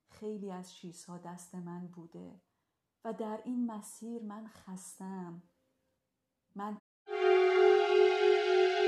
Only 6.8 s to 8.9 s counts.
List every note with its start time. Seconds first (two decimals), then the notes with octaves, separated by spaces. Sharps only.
7.05 F#4 G#4 F5 G5